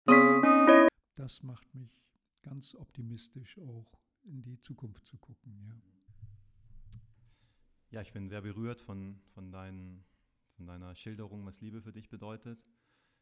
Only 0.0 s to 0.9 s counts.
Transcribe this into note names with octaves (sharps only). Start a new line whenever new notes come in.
C#3 B3 C4 D#6 B6
C#4 D#4
E4 C#5 D#5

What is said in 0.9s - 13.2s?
das macht mich ganz optimistisch auch in die Zukunft zu gucken. Ja, ja ich bin sehr berührt von, von, dein, von deiner Schilderung, was Liebe für dich bedeutet.